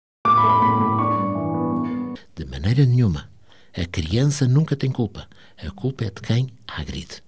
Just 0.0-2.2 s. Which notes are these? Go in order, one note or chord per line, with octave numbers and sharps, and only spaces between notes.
A2 D6
B5
A3
B5
A2 B5
A2 B5
D4 C#6
G2
E3
B3
B3
B3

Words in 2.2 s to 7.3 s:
De maneira nenhuma. A criança nunca tem culpa. A culpa é de quem a agride.